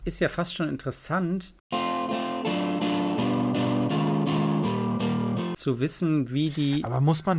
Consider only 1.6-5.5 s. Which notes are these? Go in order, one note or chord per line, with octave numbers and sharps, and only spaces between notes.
A3 C4 F4
A3 C4 F4
F#3 A3 D4 F4 A4
F#3 A3 D4 F4 A4
B2 G3 B3 D4 F4
B2 G3 B3 D4 F4
D#3 G#3 C#4 F4 A4
D#3 G#3 C#4 F4 A4
A#2 G3 A#3
A#2 G3 A#3
F3 A3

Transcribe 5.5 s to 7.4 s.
zu wissen, wie die. Aber muss man